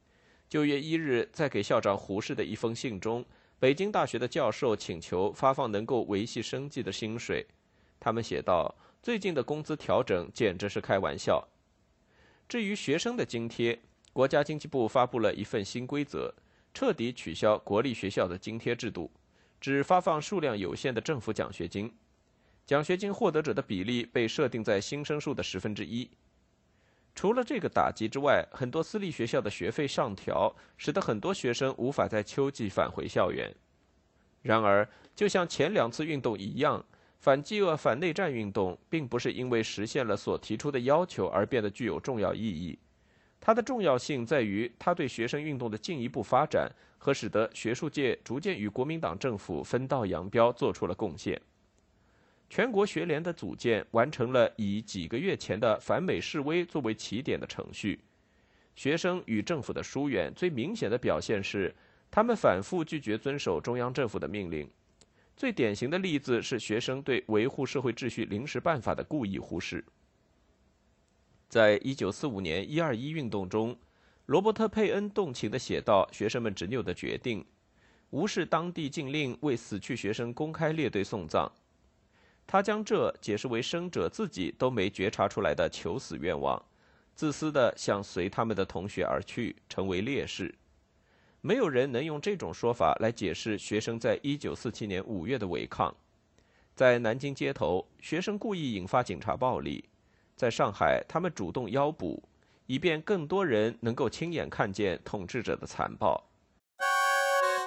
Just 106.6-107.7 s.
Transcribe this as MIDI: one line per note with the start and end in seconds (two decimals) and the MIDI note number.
106.81 107.57 73
106.81 107.41 78
106.81 107.41 79
107.42 107.64 66
107.42 107.64 72
107.42 107.64 78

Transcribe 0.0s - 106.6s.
九月一日，在给校长胡适的一封信中。北京大学的教授请求发放能够维系生计的薪水，他们写道：“最近的工资调整简直是开玩笑。”至于学生的津贴，国家经济部发布了一份新规则，彻底取消国立学校的津贴制度，只发放数量有限的政府奖学金，奖学金获得者的比例被设定在新生数的十分之一。除了这个打击之外，很多私立学校的学费上调，使得很多学生无法在秋季返回校园。然而，就像前两次运动一样，反饥饿、反内战运动并不是因为实现了所提出的要求而变得具有重要意义。它的重要性在于它对学生运动的进一步发展和使得学术界逐渐与国民党政府分道扬镳做出了贡献。全国学联的组建完成了以几个月前的反美示威作为起点的程序。学生与政府的疏远最明显的表现是，他们反复拒绝遵守中央政府的命令。最典型的例子是学生对维护社会秩序临时办法的故意忽视。在一九四五年一二一运动中，罗伯特·佩恩动情地写道：“学生们执拗的决定，无视当地禁令，为死去学生公开列队送葬。”他将这解释为生者自己都没觉察出来的求死愿望，自私的想随他们的同学而去，成为烈士。没有人能用这种说法来解释学生在一九四七年五月的违抗。在南京街头，学生故意引发警察暴力；在上海，他们主动邀捕，以便更多人能够亲眼看见统治者的残暴。